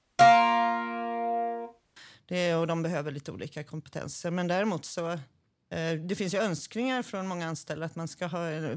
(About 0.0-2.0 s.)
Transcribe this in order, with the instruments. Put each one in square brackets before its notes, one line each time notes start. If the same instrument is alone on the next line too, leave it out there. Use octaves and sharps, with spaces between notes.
[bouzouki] A#3 F4